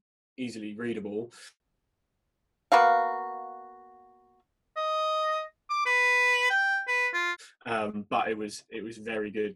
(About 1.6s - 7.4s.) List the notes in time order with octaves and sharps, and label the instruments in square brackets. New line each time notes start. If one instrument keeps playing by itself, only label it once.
[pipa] A#3 B3 F#4 F5
[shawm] D#5
D6
B4
G5
B4
F4